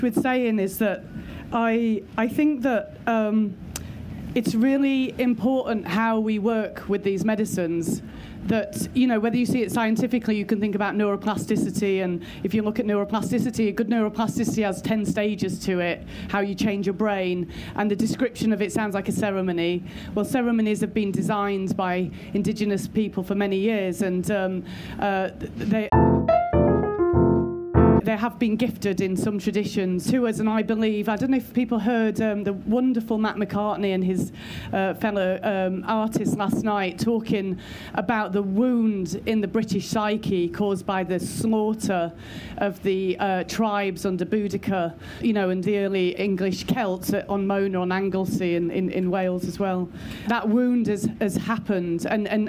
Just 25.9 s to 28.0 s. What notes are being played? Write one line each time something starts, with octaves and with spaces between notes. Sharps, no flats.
E2 C3 F3 A3 A5
E5
F5
E2 C3 F3 A3 D5
G#4
G#4
F4
E2 C3 F3 A3 F4
E2 C3 F3 A3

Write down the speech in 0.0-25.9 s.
with saying is that I, I think that um, it's really important how we work with these medicines that, you know, whether you see it scientifically, you can think about neuroplasticity. And if you look at neuroplasticity, a good neuroplasticity has 10 stages to it, how you change your brain. And the description of it sounds like a ceremony. Well, ceremonies have been designed by indigenous people for many years, and um, uh, they,